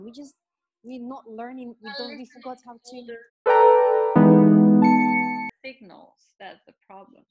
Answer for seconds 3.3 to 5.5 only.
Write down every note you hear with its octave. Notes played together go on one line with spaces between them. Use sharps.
A4 B4 D5 G5 A#5
E3 G#3 B3 D#4
A5 C#7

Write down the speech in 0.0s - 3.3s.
We just we're not learning. We don't. We forgot how to.